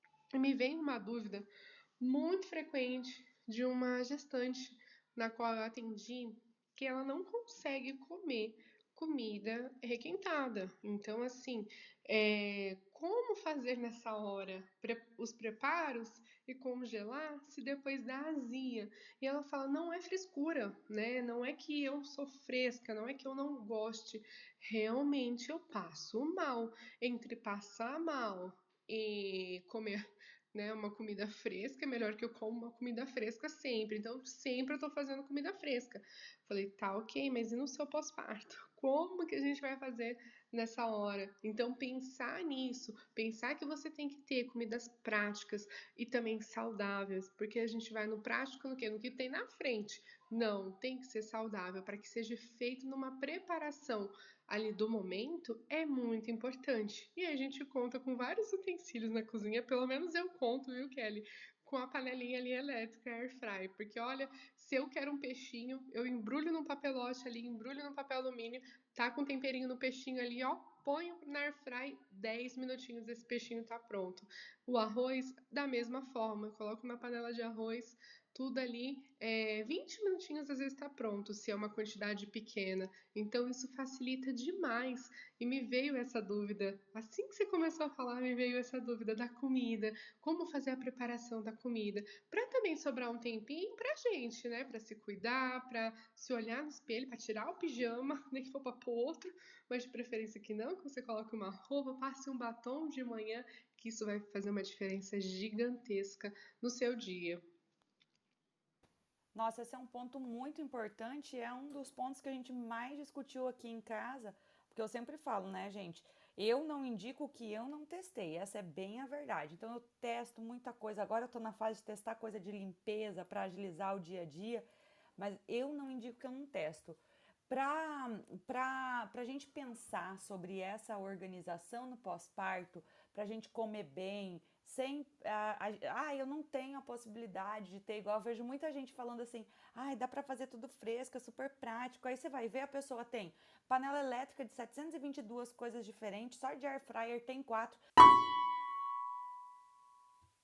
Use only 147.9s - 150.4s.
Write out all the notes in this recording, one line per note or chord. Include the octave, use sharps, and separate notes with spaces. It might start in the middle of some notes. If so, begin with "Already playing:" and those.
B5 C#6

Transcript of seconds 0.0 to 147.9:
E me vem uma dúvida muito frequente de uma gestante na qual eu atendi que ela não consegue comer comida requentada. Então, assim, é, como fazer nessa hora os preparos e congelar se depois dá azia? E ela fala: não é frescura, né? Não é que eu sou fresca, não é que eu não goste. Realmente eu passo mal. Entre passar mal e comer né, uma comida fresca, é melhor que eu como uma comida fresca sempre. Então, sempre eu tô fazendo comida fresca. Falei, tá ok, mas e no seu pós-parto? Como que a gente vai fazer nessa hora? Então, pensar nisso, pensar que você tem que ter comidas práticas e também saudáveis, porque a gente vai no prático no que? No que tem na frente. Não, tem que ser saudável para que seja feito numa preparação ali do momento é muito importante. E a gente conta com vários utensílios na cozinha, pelo menos eu conto, viu, Kelly? Com a panelinha ali elétrica air fry, porque olha, se eu quero um peixinho, eu embrulho num papelote ali, embrulho num papel alumínio, tá com temperinho no peixinho ali, ó, ponho na air fry 10 minutinhos, esse peixinho tá pronto. O arroz, da mesma forma, coloco na panela de arroz, tudo ali, é, 20 minutinhos às vezes está pronto, se é uma quantidade pequena. Então isso facilita demais. E me veio essa dúvida, assim que você começou a falar, me veio essa dúvida da comida, como fazer a preparação da comida, para também sobrar um tempinho para gente, né? Para se cuidar, para se olhar no espelho, para tirar o pijama, nem que for para outro, mas de preferência que não, que você coloque uma roupa, passe um batom de manhã, que isso vai fazer uma diferença gigantesca no seu dia. Nossa, esse é um ponto muito importante, é um dos pontos que a gente mais discutiu aqui em casa, porque eu sempre falo, né, gente? Eu não indico o que eu não testei, essa é bem a verdade. Então eu testo muita coisa. Agora eu tô na fase de testar coisa de limpeza para agilizar o dia a dia, mas eu não indico que eu não testo. Para a gente pensar sobre essa organização no pós-parto, para a gente comer bem, sem. Ah, ah, eu não tenho a possibilidade de ter igual. Eu vejo muita gente falando assim: ah, dá para fazer tudo fresco, é super prático. Aí você vai ver, a pessoa tem panela elétrica de 722 coisas diferentes, só de air fryer tem quatro.